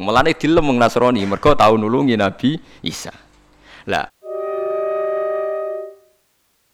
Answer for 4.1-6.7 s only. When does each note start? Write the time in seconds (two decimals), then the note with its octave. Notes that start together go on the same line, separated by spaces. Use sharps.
4.24 F#4 G4 D5 D#5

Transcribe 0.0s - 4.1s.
Mulane dilem wong Nasrani mergo tau nulungi Nabi Isa. Lah